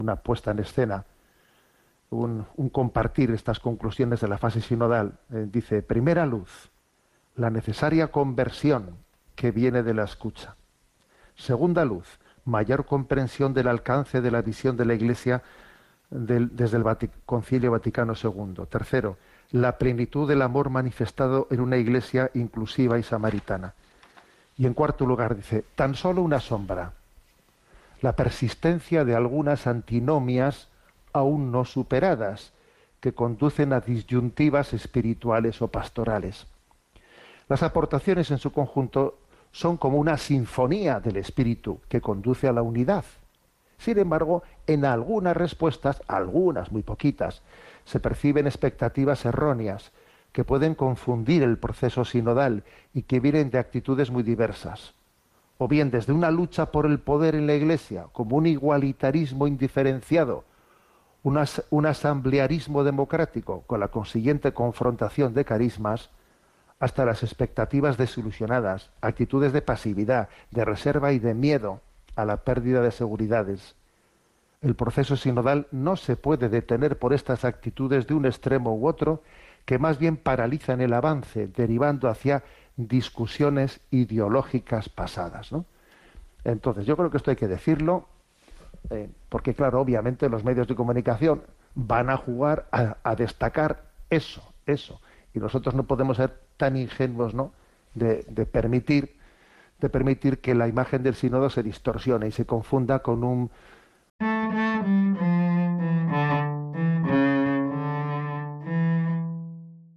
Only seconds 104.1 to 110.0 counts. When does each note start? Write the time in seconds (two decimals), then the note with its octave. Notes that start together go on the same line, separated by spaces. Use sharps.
104.21 A3
104.53 A3
104.84 G3
105.16 F3
105.79 E3
106.10 D3
106.74 E3
107.06 C#3
107.68 D3
108.63 E3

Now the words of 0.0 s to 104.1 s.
puesta en escena, un, compartir estas conclusiones de la fase sinodal. Eh, dice, primera luz, la necesaria conversión que viene de la escucha. Segunda luz, mayor comprensión del alcance de la visión de la Iglesia desde el Concilio Vaticano II. Tercero, la plenitud del amor manifestado en una Iglesia inclusiva y samaritana. Y en cuarto lugar dice, tan solo una sombra, la persistencia de algunas antinomias aún no superadas, que conducen a disyuntivas espirituales o pastorales. Las aportaciones en su conjunto son como una sinfonía del espíritu que conduce a la unidad. Sin embargo, en algunas respuestas, algunas muy poquitas, se perciben expectativas erróneas que pueden confundir el proceso sinodal y que vienen de actitudes muy diversas. O bien desde una lucha por el poder en la Iglesia, como un igualitarismo indiferenciado, un, asamblearismo democrático con la consiguiente confrontación de carismas, hasta las expectativas desilusionadas, actitudes de pasividad, de reserva y de miedo a la pérdida de seguridades. El proceso sinodal no se puede detener por estas actitudes de un extremo u otro que más bien paralizan el avance, derivando hacia discusiones ideológicas pasadas. Entonces, yo creo que esto hay que decirlo, eh, porque claro, obviamente los medios de comunicación van a jugar a, destacar eso, eso. Y nosotros no podemos ser tan ingenuos, ¿no? De, de, permitir, de permitir que la imagen del sínodo se distorsione y se confunda con un